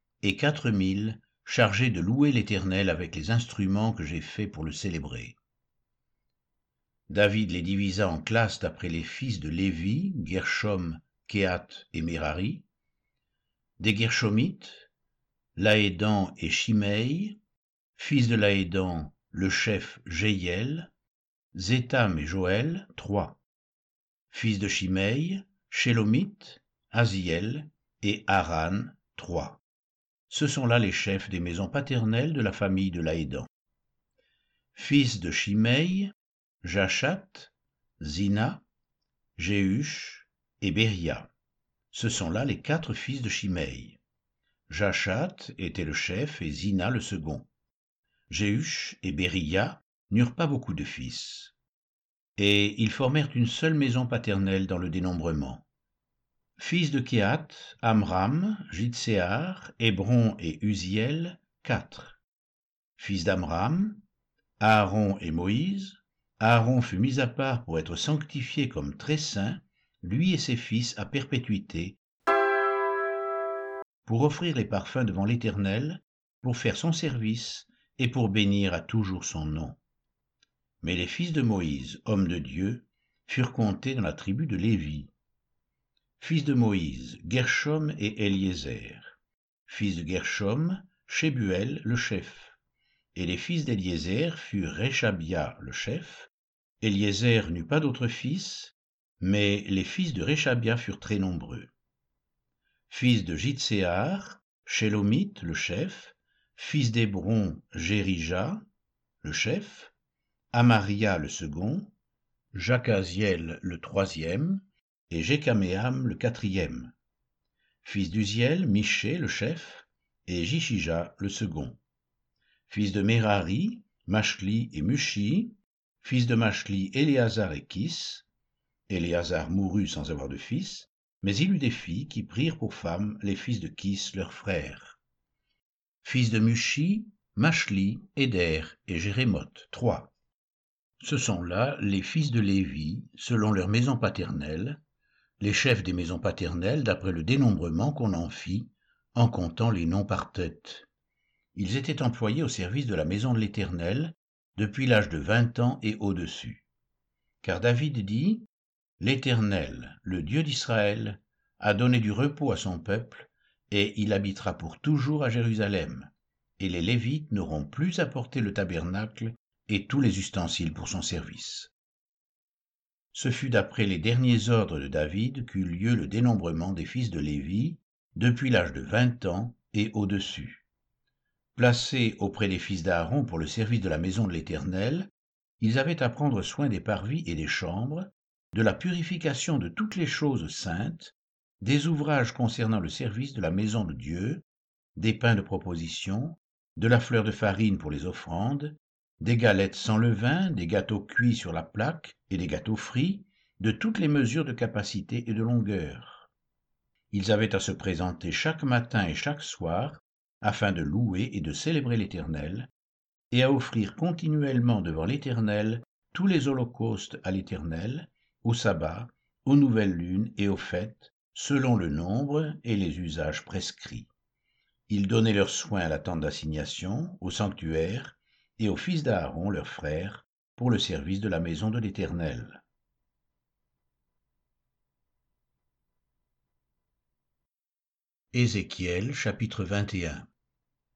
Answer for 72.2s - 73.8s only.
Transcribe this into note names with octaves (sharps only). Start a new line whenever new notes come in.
E4 G4 C5 E5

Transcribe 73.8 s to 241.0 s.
pour offrir les parfums devant l'Éternel, pour faire son service et pour bénir à toujours son nom. Mais les fils de Moïse, hommes de Dieu, furent comptés dans la tribu de Lévi. Fils de Moïse, Gershom et Eliezer. Fils de Gershom, Shebuel le chef. Et les fils d'Eliezer furent Réchabia le chef. Eliezer n'eut pas d'autres fils, mais les fils de Réchabia furent très nombreux. Fils de Jitséar, Shélomite le chef, fils d'Hébron, Jérija le chef, Amaria le second, Jacaziel le troisième, et Jécaméam le quatrième. Fils d'Uziel, Miché le chef, et Jishija le second fils de Merari, Machli et Mushi, fils de Machli, Éléazar et Kis. Éléazar mourut sans avoir de fils, mais il eut des filles qui prirent pour femmes les fils de Kis, leur frère. Fils de Mushi, Machli, Éder et Jérémoth, trois. Ce sont là les fils de Lévi, selon leur maison paternelle, les chefs des maisons paternelles d'après le dénombrement qu'on en fit, en comptant les noms par tête. Ils étaient employés au service de la maison de l'Éternel depuis l'âge de vingt ans et au-dessus. Car David dit, L'Éternel, le Dieu d'Israël, a donné du repos à son peuple, et il habitera pour toujours à Jérusalem, et les Lévites n'auront plus à porter le tabernacle et tous les ustensiles pour son service. Ce fut d'après les derniers ordres de David qu'eut lieu le dénombrement des fils de Lévi depuis l'âge de vingt ans et au-dessus. Placés auprès des fils d'Aaron pour le service de la maison de l'Éternel, ils avaient à prendre soin des parvis et des chambres, de la purification de toutes les choses saintes, des ouvrages concernant le service de la maison de Dieu, des pains de proposition, de la fleur de farine pour les offrandes, des galettes sans levain, des gâteaux cuits sur la plaque et des gâteaux frits, de toutes les mesures de capacité et de longueur. Ils avaient à se présenter chaque matin et chaque soir afin de louer et de célébrer l'Éternel, et à offrir continuellement devant l'Éternel tous les holocaustes à l'Éternel, au sabbat, aux nouvelles lunes et aux fêtes, selon le nombre et les usages prescrits. Ils donnaient leurs soins à la tente d'assignation, au sanctuaire, et aux fils d'Aaron, leurs frères, pour le service de la maison de l'Éternel. Ézéchiel chapitre 21